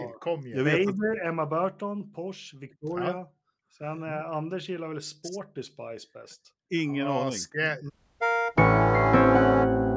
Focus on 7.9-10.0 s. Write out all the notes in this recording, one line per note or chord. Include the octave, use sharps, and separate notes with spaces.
A#4 F5
A1 D3 E3 C#4 C#6 C#7
C7
C4 C#5
F#5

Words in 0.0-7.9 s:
Ja. Kom igen. Baby, Emma Burton, Porsche, Victoria. Sen eh, Anders gillar väl Sporty Spice bäst. ingen Ja, aning.